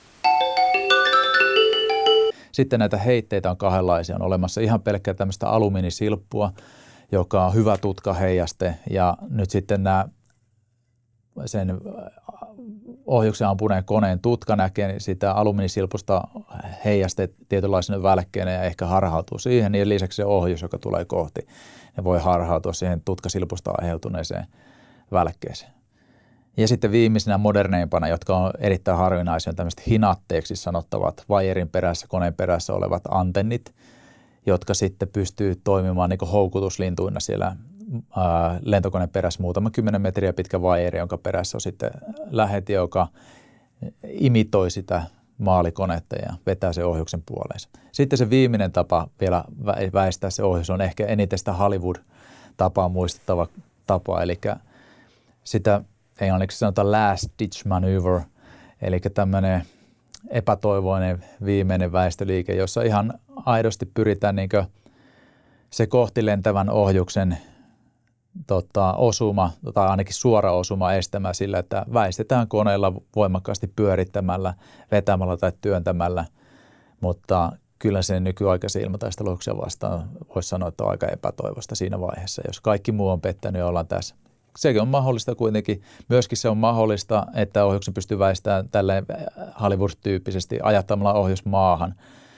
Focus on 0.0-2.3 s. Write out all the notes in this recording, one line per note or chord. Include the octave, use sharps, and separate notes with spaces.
F#5 A5
C5
F#5
G4
C5 D6 F#6
C5 A6
E6 G6
C5
F#6 A6
G4
A4
A4
G5
A4